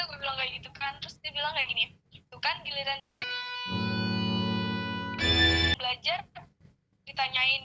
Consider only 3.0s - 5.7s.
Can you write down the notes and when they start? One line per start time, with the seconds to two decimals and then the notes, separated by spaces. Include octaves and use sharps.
3.23 B4
3.68 F#2 A2
5.20 G#1 E2 E4 G#4 A6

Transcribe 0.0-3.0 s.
gue bilang kayak gitu kan terus dia bilang kayak gini tuh kan giliran